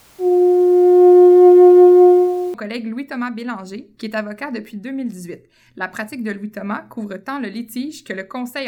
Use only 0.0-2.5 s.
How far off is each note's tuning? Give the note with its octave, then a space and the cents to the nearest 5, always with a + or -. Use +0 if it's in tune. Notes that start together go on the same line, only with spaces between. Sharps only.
F4 +45